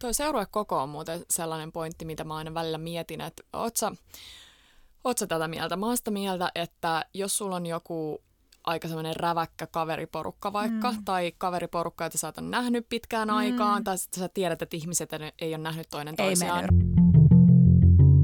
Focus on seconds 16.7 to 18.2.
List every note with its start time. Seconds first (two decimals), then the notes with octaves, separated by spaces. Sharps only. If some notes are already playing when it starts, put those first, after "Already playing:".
Already playing: F2
16.80 F1
16.97 F1 F3
17.14 C3 D#3
17.31 C3 F3
17.48 C3
17.65 F2
17.82 F2
17.99 C#3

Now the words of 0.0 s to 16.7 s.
Toi seuruekoko on muuten sellainen pointti, mitä mä aina välillä mietin, että oot sä, oot sä tätä mieltä? Mä oon sitä mieltä, että jos sulla on joku aika semmoinen räväkkä kaveriporukka vaikka, mm. tai kaveriporukka, jota sä oot nähnyt pitkään mm. aikaan, tai sitten sä tiedät, että ihmiset ei ole nähnyt toinen Ei toisiaan.